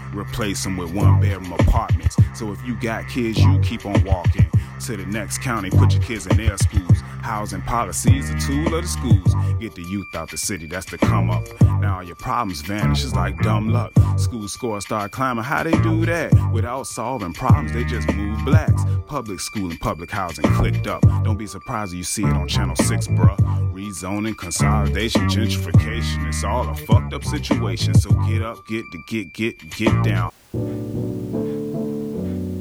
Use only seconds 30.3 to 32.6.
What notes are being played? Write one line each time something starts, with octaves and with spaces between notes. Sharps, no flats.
B1 A2 F#3 B3 D4
B1 A2 F#3 B3 D4
D3 A3 E4 A4 C5
D3 A3 E4 A4 C5
F#2 F#3 B3 D4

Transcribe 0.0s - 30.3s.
Replace them with one bedroom apartments. So if you got kids, you keep on walking to the next county. Put your kids in their schools. Housing policy is a tool of the schools. Get the youth out the city, that's the come up. Now your problems vanish, it's like dumb luck. School scores start climbing, how they do that? Without solving problems, they just move blacks. Public school and public housing clicked up. Don't be surprised if you see it on Channel 6, bruh. Rezoning, consolidation, gentrification, it's all a fucked up situation. So get up, get to get, get, get down.